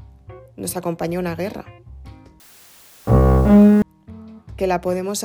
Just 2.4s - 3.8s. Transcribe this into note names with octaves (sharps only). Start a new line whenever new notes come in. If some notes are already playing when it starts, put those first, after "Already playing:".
C2
G#3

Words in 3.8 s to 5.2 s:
que la podemos